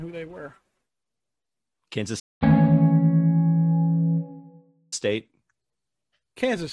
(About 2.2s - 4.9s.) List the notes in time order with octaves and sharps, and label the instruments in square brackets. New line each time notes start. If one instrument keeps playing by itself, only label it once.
[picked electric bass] D#3 A3 A#3 [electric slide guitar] E3 C#4 C#5